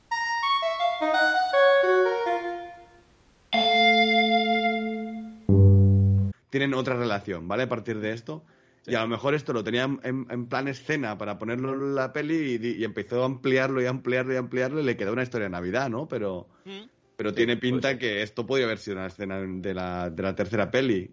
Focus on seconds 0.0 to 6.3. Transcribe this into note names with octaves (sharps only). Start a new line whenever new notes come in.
A#5
C#6
E5
F5
D#4
F#5
F#5
C#5
F#4
A#4
F4
A3 F5
G2